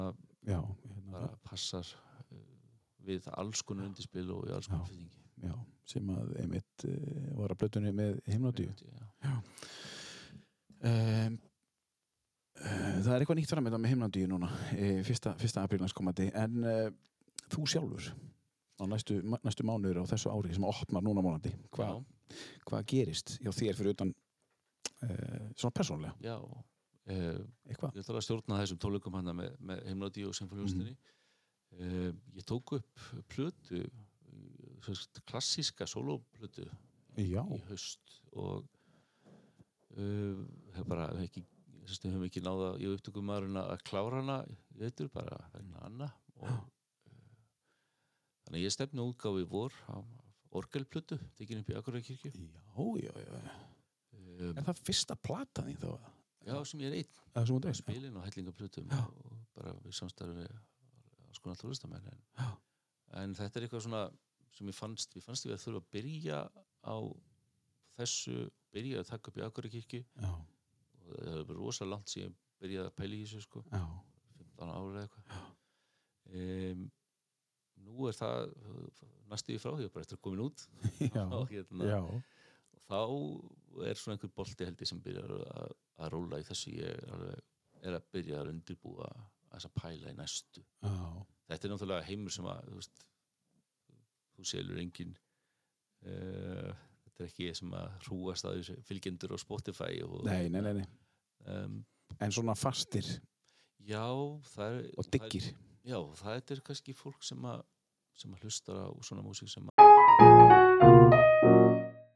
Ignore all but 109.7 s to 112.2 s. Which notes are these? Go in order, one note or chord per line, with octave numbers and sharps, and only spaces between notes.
G#4 G#5
B5
A#5
A#1 A#2 G#3 G#4 G#5
G#5
F#4 F#5
C#2 B2 A#3 F4 F5
D#5
A#2 F#3 A#3 C#4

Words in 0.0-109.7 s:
að já, hérna, bara passar uh, við alls konar undirspil og í alls konar Já. fyrtingi já, sem að einmitt uh, var að blötunni með himnodíu. Já. Um, uh, það er eitthvað nýtt fram með himnandíu núna fyrsta, fyrsta apríl næstkomandi en uh, þú sjálfur á næstu, næstu mánuður á þessu ári sem opnar núna mánandi Hva, hvað gerist hjá þér fyrir utan uh, svona persónlega Já, uh, ég ætla að stjórna þessum tónleikum hana með, með Himnadi og Sinfóniustinni Mhm. ég tók upp plötu eh, klassíska sólóplötu já, í haust og uh, hef bara hef ekki sérst, höfum ekki náða í upptökum að klára hana í veitur bara Anna og uh, þannig að ég stefni útgáfi í vor á orgelplötu tekin upp í Akureykirkju já, já, já. um, er það fyrsta platan þín þá? já, sem ég er einn. Sem þú veist? spilin og hellingaplötum og bara við samstarfi við alls konar tónlistamenn en, en þetta er eitthvað svona sem ég fannst, ég fannst ég að þurfa að byrja á þessu byrja að taka upp í Akureykirkju og það hefur verið rosa langt síðan ég byrjaði að pæla í þessu sko, já, 15 ára eða eitthvað. Um, nú er það næstu í frá því að bara eftir að komin út. Já, og hérna, og þá er svona einhver bolti held ég sem byrjar að, að róla í þessu. Ég er, alveg, er að byrja að undirbúa að þess að pæla í næstu. Já, þetta er náttúrulega heimur sem að þú, veist, þú selur engin uh, þetta er ekki sem að hrúast að fylgjendur á Spotify og, nei, nei, nei, nei. Um, en svona fastir. Já, það er og diggir já, það er kannski fólk sem að sem að hlustar á svona músík sem